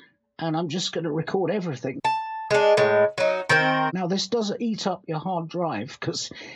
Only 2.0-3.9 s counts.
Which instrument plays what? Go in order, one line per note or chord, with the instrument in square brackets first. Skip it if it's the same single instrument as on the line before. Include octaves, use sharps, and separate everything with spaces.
[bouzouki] A5
G#3 D4
A2 G#3
F#3 D#4
D#3 C4 A#4 C5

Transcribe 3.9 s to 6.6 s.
Now, this does eat up your hard drive because